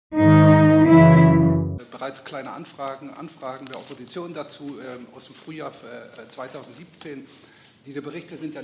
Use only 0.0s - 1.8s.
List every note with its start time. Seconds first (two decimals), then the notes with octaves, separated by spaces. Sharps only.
0.16 G#2 D#3 D#4
0.87 F#2 C#3 E3 E4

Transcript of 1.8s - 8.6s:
bereits kleine Anfragen, Anfragen der Opposition dazu äh, aus dem Frühjahr 2017 äh, diese Berichte sind ja